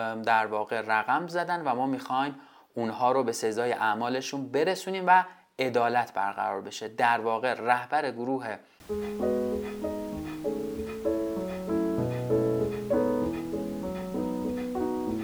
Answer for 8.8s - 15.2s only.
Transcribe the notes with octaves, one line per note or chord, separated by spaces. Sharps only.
G#3
B3 F#4 B4 D#5
G#3
D#4 G#4 D#5
D#3
A3 C#4 G#4 C#5
A3
E4 A4 C#5
F#3
A3 C#4 E4
B2
A3 C#4 E4 A4
G#3
B3 D#4 A4 C#5
E3
G#3 C#4 G#4
F#3
B3 D#4
B3
F#4
D#4
A2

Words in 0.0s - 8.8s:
در واقع رقم زدن و ما می‌خوایم اونها رو به سزای اعمالشون برسونیم و عدالت برقرار بشه. در واقع رهبر گروه